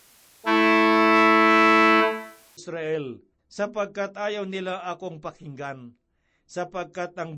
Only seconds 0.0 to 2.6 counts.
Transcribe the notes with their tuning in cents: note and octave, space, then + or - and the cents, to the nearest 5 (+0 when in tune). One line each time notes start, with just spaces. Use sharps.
A3 +0 E4 +0